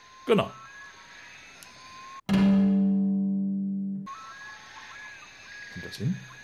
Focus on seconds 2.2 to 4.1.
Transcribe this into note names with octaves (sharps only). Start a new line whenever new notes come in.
D3 G3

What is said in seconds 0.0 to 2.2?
Genau.